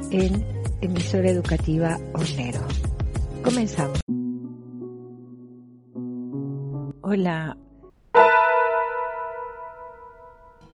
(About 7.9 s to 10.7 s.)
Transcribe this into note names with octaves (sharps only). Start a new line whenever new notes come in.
A#4 B4 E5 A5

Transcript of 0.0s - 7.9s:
en emisora educativa Hornero. Comenzamos. Hola,